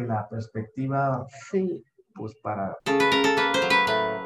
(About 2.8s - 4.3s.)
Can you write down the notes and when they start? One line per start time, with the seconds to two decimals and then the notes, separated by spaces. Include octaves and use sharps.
2.86 C#3 A4
3.00 B4
3.12 C#3 A#4
3.24 A4
3.37 A#3 B4
3.54 C5
3.62 F#3
3.70 B4
3.87 A2 B4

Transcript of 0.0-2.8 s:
la perspectiva, sí. pues para,